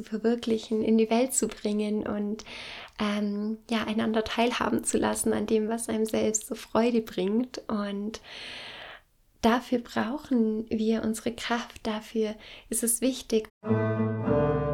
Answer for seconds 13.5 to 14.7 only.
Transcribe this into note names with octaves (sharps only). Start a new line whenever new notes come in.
A2 A3
C2 D3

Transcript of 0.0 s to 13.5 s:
verwirklichen, in die Welt zu bringen und ähm, ja, einander teilhaben zu lassen an dem, was einem selbst so Freude bringt. Und dafür brauchen wir unsere Kraft, dafür ist es wichtig,